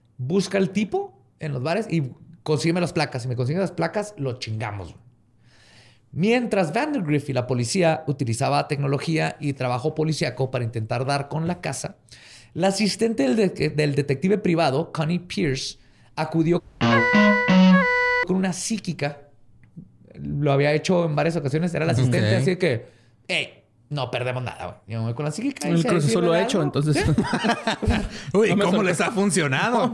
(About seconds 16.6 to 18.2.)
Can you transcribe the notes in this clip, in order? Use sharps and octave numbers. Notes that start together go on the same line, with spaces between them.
A#2
C#5
B4
G#3
F#3
C#5
B4